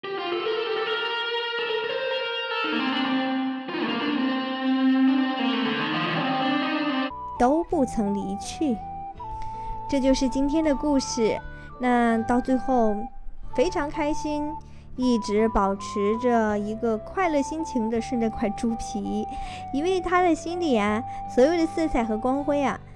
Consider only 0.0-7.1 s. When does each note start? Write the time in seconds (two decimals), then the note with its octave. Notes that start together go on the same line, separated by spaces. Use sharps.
0.04 G4
0.19 F4
0.33 A4
0.45 A#4
0.56 A4
0.67 G4
0.76 A4
0.87 A#4
1.59 A4
1.69 A#4
1.84 A#4
1.89 C5
2.11 A#4
2.51 A4
2.64 D#4
2.72 A#3
2.79 C4
2.92 D4
3.06 C4
3.69 F4
3.74 D#4
3.82 A3
3.88 A#3
4.01 D4
4.15 C4
5.08 D4
5.18 C4
5.39 A#3
5.53 A3
5.65 D3
5.80 D#3
5.94 F3
6.07 D#3
6.17 D4
6.20 C4
6.42 D4
6.62 D#4
6.75 D4
6.89 C4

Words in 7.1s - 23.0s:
都不曾离去，这就是今天的故事。那到最后，非常开心，一直保持着一个快乐心情的是那块猪皮，因为他的心里啊，所有的色彩和光辉啊，